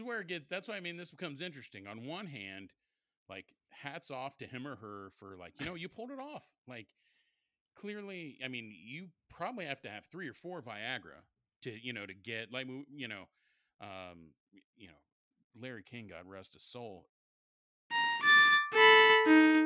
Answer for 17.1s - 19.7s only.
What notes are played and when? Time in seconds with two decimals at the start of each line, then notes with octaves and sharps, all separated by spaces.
17.92 A#5
18.23 D6 A6
18.74 A4 B5
19.27 D#4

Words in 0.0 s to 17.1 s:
where it gets. That's why I mean this becomes interesting. On one hand, like hats off to him or her for like you know you pulled it off. Like clearly, I mean you probably have to have three or four Viagra to you know to get like you know, um, you know Larry King, God rest his soul.